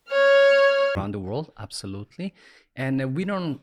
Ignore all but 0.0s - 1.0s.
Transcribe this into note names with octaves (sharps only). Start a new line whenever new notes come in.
C#5 F6